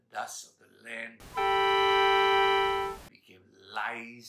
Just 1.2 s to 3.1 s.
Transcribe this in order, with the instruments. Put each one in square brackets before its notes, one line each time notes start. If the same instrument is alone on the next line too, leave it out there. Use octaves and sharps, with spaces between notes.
[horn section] G4 A4 G5 B5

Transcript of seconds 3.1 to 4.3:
became lice.